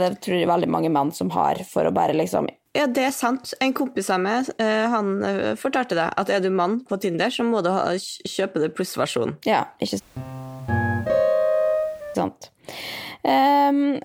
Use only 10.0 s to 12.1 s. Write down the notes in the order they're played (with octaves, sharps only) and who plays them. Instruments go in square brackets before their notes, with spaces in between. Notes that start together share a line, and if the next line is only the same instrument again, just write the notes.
[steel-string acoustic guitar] C3
[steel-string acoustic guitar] G2 A#2 [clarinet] G#5
[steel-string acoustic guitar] C5 C#5 [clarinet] D#5
[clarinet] D5